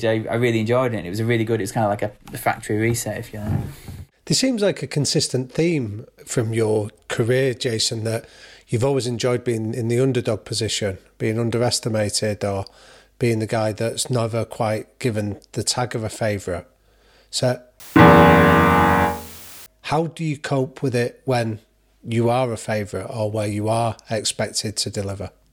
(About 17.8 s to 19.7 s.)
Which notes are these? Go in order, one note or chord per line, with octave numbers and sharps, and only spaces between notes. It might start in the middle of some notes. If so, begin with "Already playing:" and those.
F#1 E2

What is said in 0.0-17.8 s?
I, I really enjoyed it. It was a really good. It was kind of like a factory reset, if you like. There seems like a consistent theme from your career, Jason, that you've always enjoyed being in the underdog position, being underestimated, or being the guy that's never quite given the tag of a favourite. So,